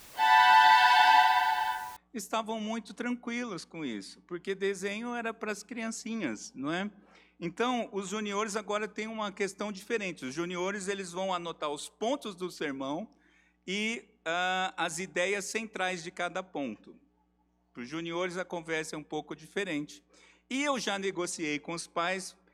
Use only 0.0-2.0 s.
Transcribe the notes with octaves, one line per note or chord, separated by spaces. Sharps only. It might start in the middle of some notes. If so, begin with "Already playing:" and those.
F#5 A5 B5 G6